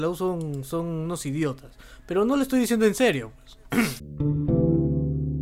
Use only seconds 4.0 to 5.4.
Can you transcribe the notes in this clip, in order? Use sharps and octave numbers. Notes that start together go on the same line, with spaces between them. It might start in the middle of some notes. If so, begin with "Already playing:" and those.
Already playing: D2
D3
D2 C3 E3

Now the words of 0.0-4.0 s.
la U son, son unos idiotas. Pero no lo estoy diciendo en serio, pues.